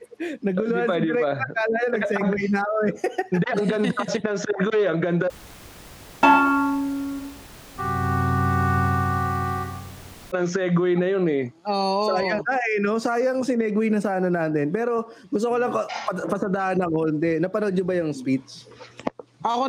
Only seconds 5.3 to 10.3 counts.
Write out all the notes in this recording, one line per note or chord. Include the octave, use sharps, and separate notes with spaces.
C#4 A5
F#2 C3 F#4 G4